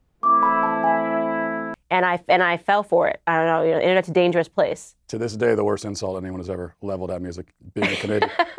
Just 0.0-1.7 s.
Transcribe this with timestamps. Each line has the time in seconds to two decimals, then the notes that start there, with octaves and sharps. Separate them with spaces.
0.23 E3 A3 C4 E4 D6
0.43 B5
0.63 A5
0.84 G#5